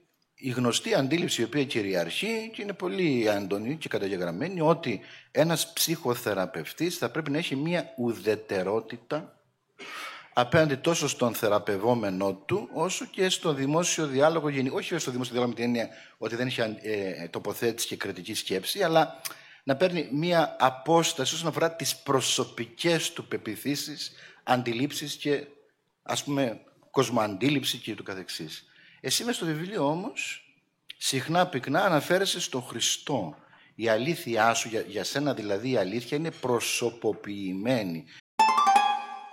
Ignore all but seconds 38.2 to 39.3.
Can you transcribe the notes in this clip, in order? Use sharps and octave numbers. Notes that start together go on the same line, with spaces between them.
A5
C6
D6
G5
G#5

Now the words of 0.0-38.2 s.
η γνωστή αντίληψη η οποία κυριαρχεί και είναι πολύ έντονη και καταγεγραμμένη ότι ένας ψυχοθεραπευτής θα πρέπει να έχει μία ουδετερότητα απέναντι τόσο στον θεραπευόμενό του, όσο και στο δημόσιο διάλογο γενικά. Όχι στο δημόσιο διάλογο με την έννοια ότι δεν έχει ε, τοποθέτηση και κριτική σκέψη, αλλά να παίρνει μία απόσταση όσον αφορά τις προσωπικές του πεπιθήσεις, αντιλήψεις και ας πούμε κοσμοαντίληψη και του καθεξής. Εσύ μες στο βιβλίο όμως συχνά πυκνά αναφέρεσαι στον Χριστό. Η αλήθειά σου, για, για σένα δηλαδή η αλήθεια είναι προσωποποιημένη.